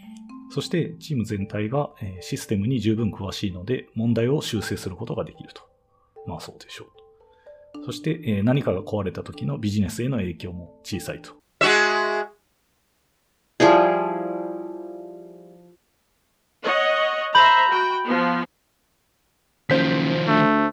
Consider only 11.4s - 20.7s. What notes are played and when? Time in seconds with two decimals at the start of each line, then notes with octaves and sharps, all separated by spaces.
11.61 G#3 F#4 E5
13.60 F3 G3 E4 G#4
16.64 C#5 D#5 F#5
17.35 C5 E5 A#5 B5 G6 F#7
17.70 F#4 G5
18.06 F3 B3
19.70 F#1 D#3 F3 C5 G6 B6
20.28 D2 A3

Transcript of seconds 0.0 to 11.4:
そしてチーム全体がシステムに十分詳しいので問題を修正することができると。まあそうでしょう。そして、何かが壊れた時のビジネスへの影響も小さいと。